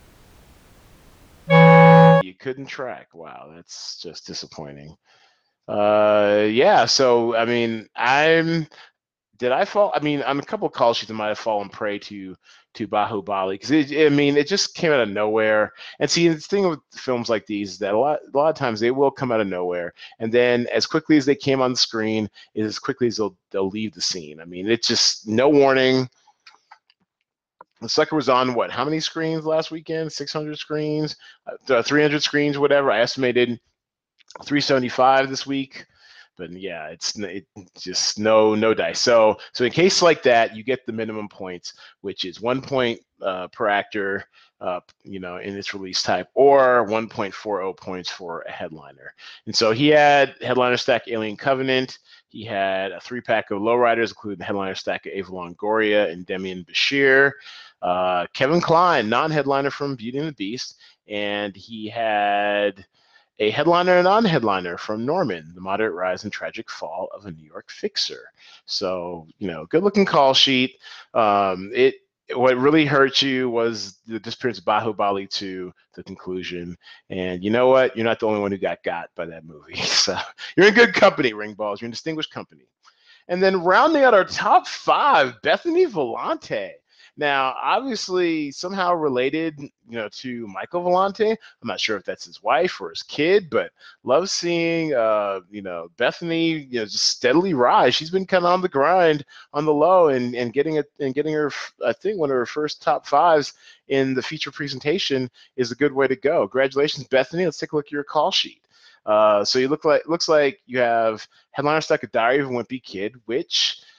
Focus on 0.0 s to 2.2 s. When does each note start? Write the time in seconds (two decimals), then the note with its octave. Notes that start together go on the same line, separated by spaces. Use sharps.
1.50 E3 C#5